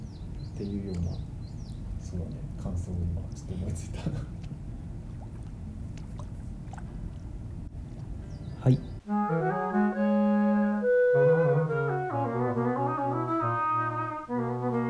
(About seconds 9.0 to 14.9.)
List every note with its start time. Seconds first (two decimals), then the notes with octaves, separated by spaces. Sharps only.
9.07 G#3 G#4
9.29 E3 A#4
9.40 E3 F#4
9.50 F#3 G#4
9.72 G#3 F#4
9.94 G#3 C#5
10.80 B4
11.14 C#3
11.25 D#3
11.35 E3
11.46 C#3
11.56 D#3
11.67 C#3 A#4
11.89 F#4
12.11 A#2 C#4
12.25 A#3
12.32 B2
12.40 B3
12.47 A#2
12.54 B2 A#3
12.65 B3
12.75 B2 C#4
12.87 D#4
12.97 B2 C#4
13.12 E4
13.26 E4
13.40 A#2 D#4
13.66 A#2
14.28 B2 B3
14.38 A#3
14.49 B3
14.60 B3
14.71 A#3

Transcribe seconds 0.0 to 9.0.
っていうようなそうだね感想を今ちょっと思いついた。ーはい、